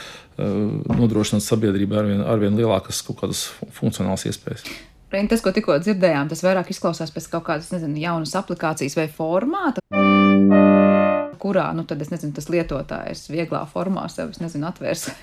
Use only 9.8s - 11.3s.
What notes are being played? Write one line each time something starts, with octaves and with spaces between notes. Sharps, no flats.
G2 C4 D5
D4 F4 D#5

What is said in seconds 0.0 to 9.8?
nodrošināt sabiedrībai arvien, arvien lielākas kaut kādas funkcionālas iespējas. Tas, ko tikko dzirdējām, tas vairāk izklausās pēc kaut kādas, nezinu, jaunas aplikācijas vai formāta,